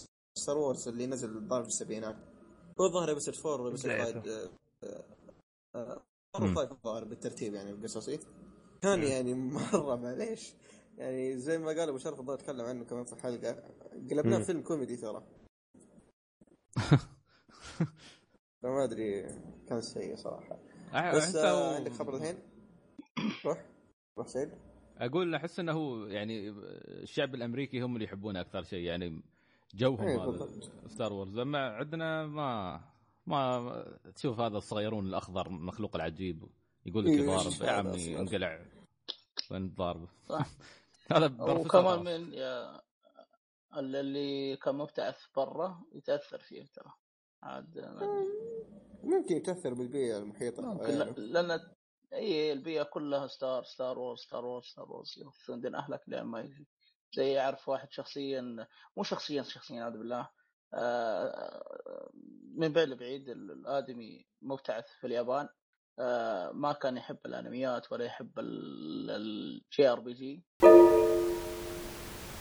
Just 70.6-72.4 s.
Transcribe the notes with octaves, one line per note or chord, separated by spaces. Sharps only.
F4 A4 D#5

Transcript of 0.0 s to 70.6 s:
Star Wars اللي نزل الظاهر في السبعينات. هو الظاهر episode 4 ولا episode بدايته. 5 مم. 5 الظاهر بالترتيب يعني القصصي كان يعني مرة معليش يعني زي ما قال أبو شرف الله يتكلم عنه كمان في حلقة قلبناه. فيلم كوميدي ترى فما أدري كان سيء صراحة أح- بس آه عندك خبر الحين؟ روح روح سعيد أقول أحس إنه هو يعني الشعب الأمريكي هم اللي يحبونه أكثر شيء يعني جوهم إيه، هذا. ستار وورز اما عندنا ما ما تشوف هذا الصغيرون الأخضر المخلوق العجيب يقول لك إيه، يضارب إيش يا هذا عمي؟ انقلع وين ضاربه صح. هذا وكمان. من يا اللي كان مبتعث برا يتأثر فيه ترى عاد. ممكن تاثر بالبيئة المحيطة ممكن يعني. لا- لأن اي البيئة كلها ستار ستار وورز ستار وورز ستار وورز دين أهلك لين ما يجي زي يعرف واحد شخصيا مو شخصيا شخصيا اعوذ بالله من بعيد لبعيد ال- الآدمي مبتعث في اليابان. آه، ما كان يحب الأنميات ولا يحب ال JRPG.